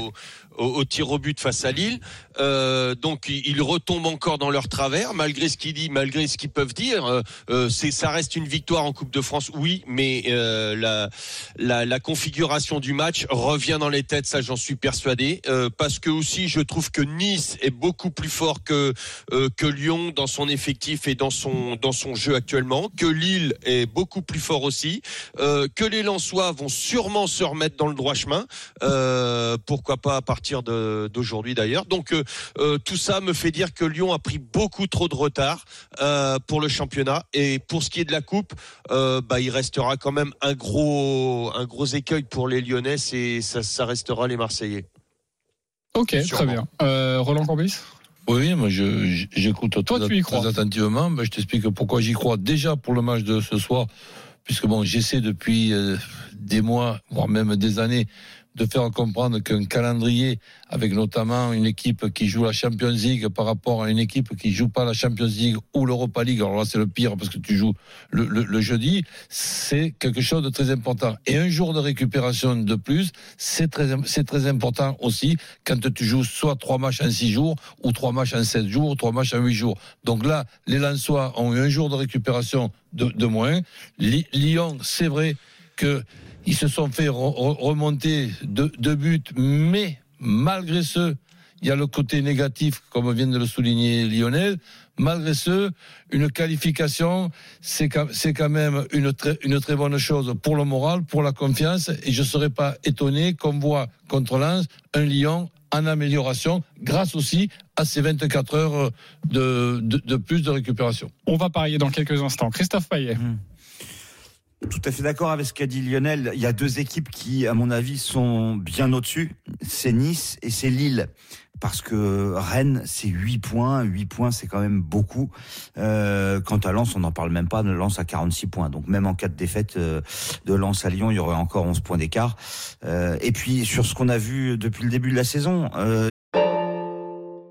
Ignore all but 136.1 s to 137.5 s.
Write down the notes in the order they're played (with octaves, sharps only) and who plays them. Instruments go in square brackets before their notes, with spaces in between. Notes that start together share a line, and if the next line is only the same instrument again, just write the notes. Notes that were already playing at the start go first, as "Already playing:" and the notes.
[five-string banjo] F3 A4 D5 A#5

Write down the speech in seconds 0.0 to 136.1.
au- au tir au but face à Lille. Euh, donc ils retombent encore dans leur travers, malgré ce qu'ils disent, malgré ce qu'ils peuvent dire. Euh, euh, c'est ça reste une victoire en Coupe de France, oui, mais euh, la, la la configuration du match revient dans les têtes, ça j'en suis persuadé, Euh, parce que aussi je trouve que Nice est beaucoup plus fort que euh, que Lyon dans son effectif et dans son dans son jeu actuellement, que Lille est beaucoup plus fort aussi, que les Lensois vont sûrement se remettre dans le droit chemin, pourquoi pas à partir d'aujourd'hui d'ailleurs. Donc euh, euh, tout ça me fait dire que Lyon a pris beaucoup trop de retard euh, pour le championnat et pour ce qui est de la coupe, euh, bah il restera quand même un gros un gros écueil pour les Lyonnais, et ça, ça restera les Marseillais. Ok, très bien. Euh, Roland Corbis? Oui, moi je- j'écoute Toi, très, tu y crois. très attentivement. Ben, je t'explique pourquoi j'y crois. Déjà pour le match de ce soir, puisque bon, j'essaie depuis euh, des mois, voire même des années, de faire comprendre qu'un calendrier avec notamment une équipe qui joue la Champions League par rapport à une équipe qui joue pas la Champions League ou l'Europa League, alors là c'est le pire parce que tu joues le, le- le jeudi, c'est quelque chose de très important. Et un jour de récupération de plus, c'est très, c'est très important aussi quand tu joues soit trois matchs en six jours ou trois matchs en sept jours, ou trois matchs en huit jours. Donc là, les Lensois ont eu un jour de récupération de, de moins. Lyon, c'est vrai que ils se sont fait re- re- remonter deux, deux buts, mais malgré ce, il y a le côté négatif, comme vient de le souligner Lionel. Malgré ce, une qualification, c'est quand, c'est quand même une très, une très bonne chose pour le moral, pour la confiance. Et je ne serais pas étonné qu'on voit contre Lens un Lyon en amélioration, grâce aussi à ces 24 heures de, de, de plus de récupération. On va parier dans quelques instants. Christophe Payet. Tout à fait d'accord avec ce qu'a dit Lionel. Il y a deux équipes qui, à mon avis, sont bien au-dessus. C'est Nice et c'est Lille. Parce que Rennes, c'est 8 points. 8 points, c'est quand même beaucoup. Euh, quant à Lens, on n'en parle même pas. Lens à 46 points. Donc même en cas de défaite euh, de Lens à Lyon, il y aurait encore 11 points d'écart. Euh, et puis sur ce qu'on a vu depuis le début de la saison, euh,